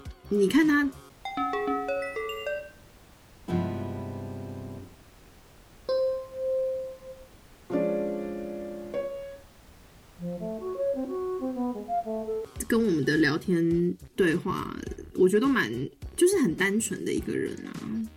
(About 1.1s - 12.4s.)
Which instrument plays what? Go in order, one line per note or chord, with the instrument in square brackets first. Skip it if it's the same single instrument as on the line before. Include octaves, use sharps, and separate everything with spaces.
[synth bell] G5
C#4
G#4
C#4
C#5
B6
A4
F7
D5
[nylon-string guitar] G2 C3 F3 G#3 B3 E4
[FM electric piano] C5
[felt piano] F3 G#3 C#4 D4 D5
C#5
[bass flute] F3
A3
F#4
C#5
C4
F#4
C4
B3
G#3
F5
A3
A4